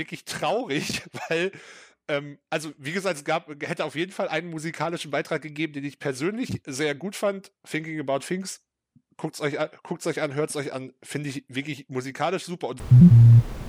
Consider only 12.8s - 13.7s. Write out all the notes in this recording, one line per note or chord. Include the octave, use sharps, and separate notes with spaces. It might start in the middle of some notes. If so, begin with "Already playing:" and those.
B2
F3
A#2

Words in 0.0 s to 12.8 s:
wirklich traurig, weil ähm, also wie gesagt, es gab hätte auf jeden Fall einen musikalischen Beitrag gegeben, den ich persönlich sehr gut fand. Thinking About Things. Guckt's euch an, guckt's euch an, hört's euch an, finde ich wirklich musikalisch super und